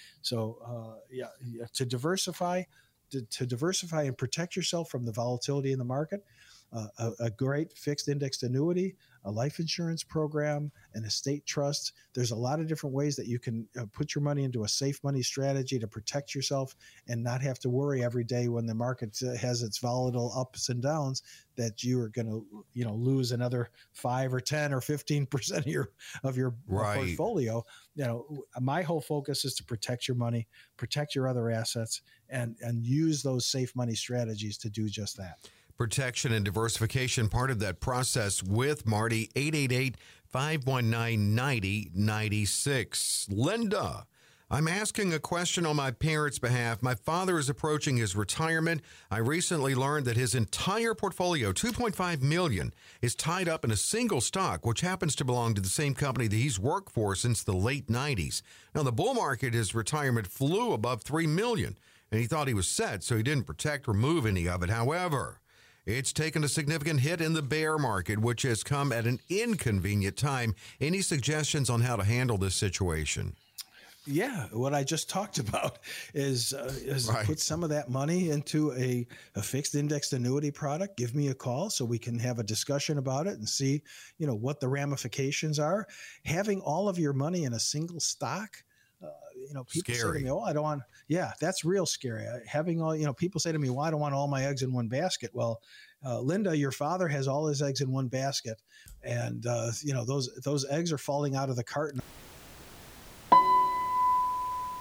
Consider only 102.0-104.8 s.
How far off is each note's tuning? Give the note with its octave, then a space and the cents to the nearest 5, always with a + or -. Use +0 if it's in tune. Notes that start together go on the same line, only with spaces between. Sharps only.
B5 +20